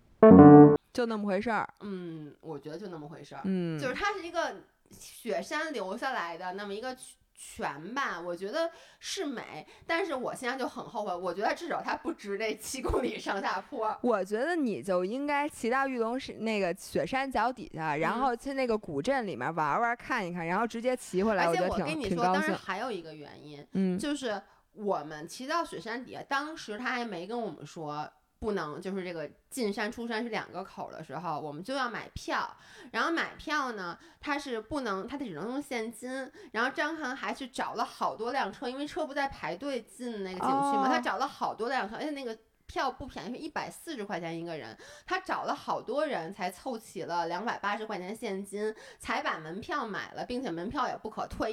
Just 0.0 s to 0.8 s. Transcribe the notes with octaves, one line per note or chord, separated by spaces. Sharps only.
A3
F#2
D3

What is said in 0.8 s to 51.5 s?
就那么回事儿。嗯，我觉得就那么回事儿。嗯，就是它是一个雪山留下来的那么一个。全吧，我觉得是美，但是我现在就很后悔。我觉得至少它不值这七公里上下坡。我觉得你就应该骑到玉龙是那个雪山脚底下，然后去那个古镇里面玩玩看一看，然后直接骑回来。而且我跟你说，当然还有一个原因，嗯，就是我们骑到雪山底下，当时他还没跟我们说。不能就是这个进山出山是两个口的时候，我们就要买票。然后买票呢，它是不能，它只能用现金。然后张涵还去找了好多辆车，因为车不在排队进那个景区嘛，他找了好多辆车，而且那个票不便宜，是一百四十块钱一个人。他找了好多人才凑齐了两百八十块钱现金，才把门票买了，并且门票也不可退。